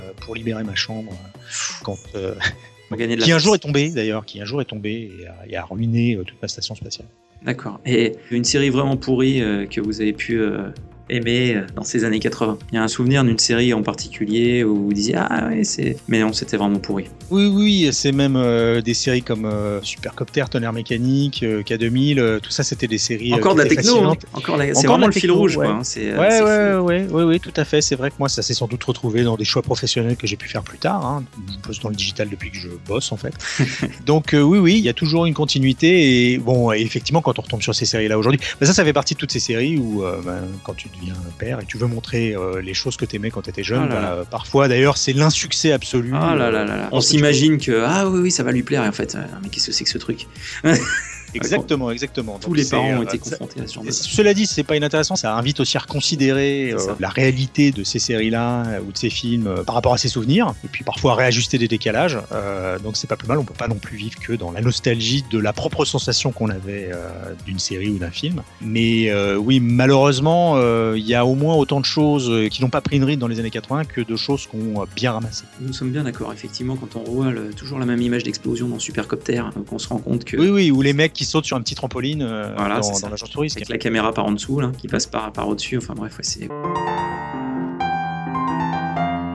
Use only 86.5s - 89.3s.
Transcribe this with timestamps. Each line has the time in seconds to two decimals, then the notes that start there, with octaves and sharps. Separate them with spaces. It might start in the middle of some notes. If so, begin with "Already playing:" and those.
Already playing: D3
86.64 F3 C6
86.75 A#5
86.87 D2 A5
86.98 A#5
87.11 D2
87.33 C3
87.56 F3
87.79 E2 G5
88.03 E2
88.26 C3
88.35 C6
88.48 E3 A#5
88.60 A5
88.73 F2 G5
88.96 F2 F5